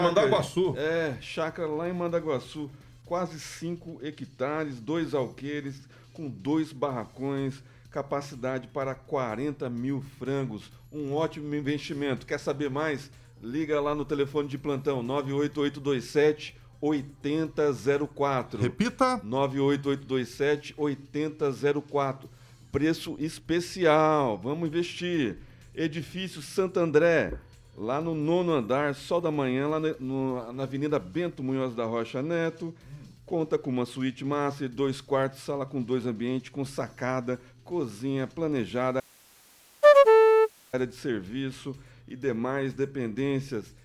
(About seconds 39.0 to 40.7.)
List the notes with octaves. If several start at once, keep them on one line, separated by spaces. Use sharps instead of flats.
D5
C#5
A4